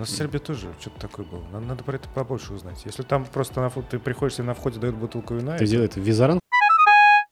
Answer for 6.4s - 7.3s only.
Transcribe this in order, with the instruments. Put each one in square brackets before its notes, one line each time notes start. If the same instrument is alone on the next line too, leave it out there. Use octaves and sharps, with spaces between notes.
[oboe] B5
G#5
E6
D#6
G#5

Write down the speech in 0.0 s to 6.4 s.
с Сербией тоже что-то такое было. Надо, надо про это побольше узнать. Если там просто на, ты приходишь, и на входе дают бутылку вина... Ты это... это визаран